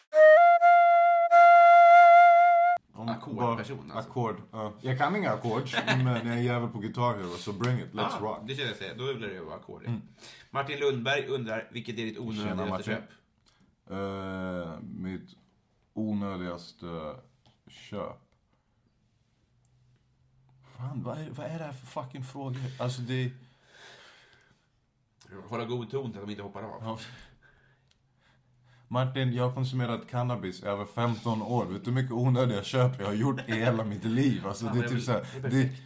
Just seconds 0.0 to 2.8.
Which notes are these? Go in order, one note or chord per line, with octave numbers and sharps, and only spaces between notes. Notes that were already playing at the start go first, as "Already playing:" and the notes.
D#5
F5
F5
F5